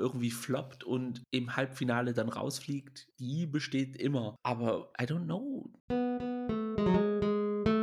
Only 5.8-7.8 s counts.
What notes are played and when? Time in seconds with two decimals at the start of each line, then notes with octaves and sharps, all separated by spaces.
5.90 B3
6.20 B3
6.49 A3
6.78 G#3
6.86 F#3
6.94 G#3
7.22 G#3
7.66 A3